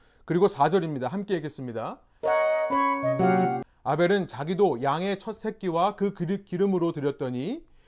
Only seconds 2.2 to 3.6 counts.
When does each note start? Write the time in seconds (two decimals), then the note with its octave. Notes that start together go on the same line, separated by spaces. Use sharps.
2.23 A#4 C#5 D#5 F#5
2.70 C#4 C#5 B5
3.03 C3 D#5
3.19 A#2 F#3 G4 F5 F#5